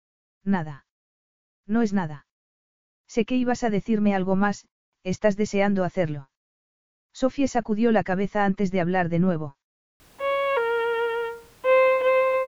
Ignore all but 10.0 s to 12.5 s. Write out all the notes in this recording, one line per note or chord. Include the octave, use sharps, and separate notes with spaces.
C#5
A#4
C5
C5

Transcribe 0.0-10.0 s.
Nada. No es nada. Sé que ibas a decirme algo más, estás deseando hacerlo. Sofía sacudió la cabeza antes de hablar de nuevo.